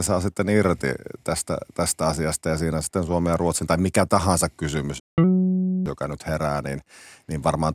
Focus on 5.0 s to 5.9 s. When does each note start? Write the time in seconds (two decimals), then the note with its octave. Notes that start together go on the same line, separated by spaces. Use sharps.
5.18 E3
5.24 F#3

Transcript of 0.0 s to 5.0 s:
saa sitten irti tästä, tästä asiasta. Ja siinä sitten Suomen ja Ruotsin tai mikä tahansa kysymys,